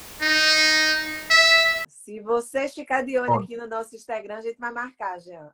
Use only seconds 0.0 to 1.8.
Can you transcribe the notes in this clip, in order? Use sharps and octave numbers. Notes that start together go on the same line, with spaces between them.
D#4
E5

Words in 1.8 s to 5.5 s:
Se você ficar de olho bom. aqui no nosso Instagram, a gente vai marcar, Jean.